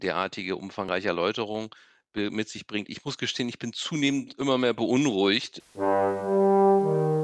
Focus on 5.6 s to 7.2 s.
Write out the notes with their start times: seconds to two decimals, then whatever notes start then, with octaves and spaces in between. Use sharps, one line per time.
5.77 G2
6.21 G3
6.81 D#3